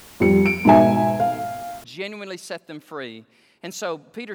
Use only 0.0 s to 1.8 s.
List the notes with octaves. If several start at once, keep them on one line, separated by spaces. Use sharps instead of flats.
F2 G3 C#7
D7
G#2 B2 E5 G#5
F5